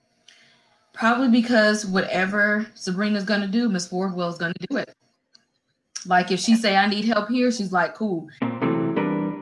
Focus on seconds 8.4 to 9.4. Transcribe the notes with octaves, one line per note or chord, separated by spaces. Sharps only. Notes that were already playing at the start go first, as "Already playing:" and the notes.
A#2 C4
C3 E3 F#3 A3 C4
E2 G3 D4 A#4 B4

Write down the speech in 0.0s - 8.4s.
Probably because whatever Sabrina's gonna do, Miss Wardwell's gonna do it. Like if she say I need help here, she's like, "Cool.